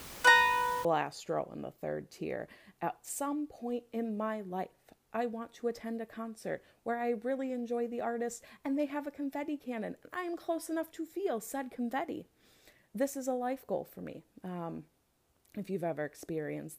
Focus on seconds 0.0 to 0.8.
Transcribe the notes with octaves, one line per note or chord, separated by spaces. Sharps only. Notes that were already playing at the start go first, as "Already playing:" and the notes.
B4 A#5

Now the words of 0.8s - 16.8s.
last row in the third tier. At some point in my life, I want to attend a concert where I really enjoy the artist and they have a confetti cannon and I am close enough to feel said confetti. This is a life goal for me. Um, if you've ever experienced